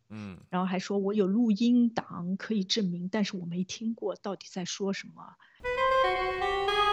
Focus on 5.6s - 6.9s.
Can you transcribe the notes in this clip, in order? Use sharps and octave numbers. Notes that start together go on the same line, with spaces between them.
B4
C5
C5
F#4
F#4
G4
G#4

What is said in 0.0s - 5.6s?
嗯，然后还说我有录音档可以证明，但是我没听过到底在说什么。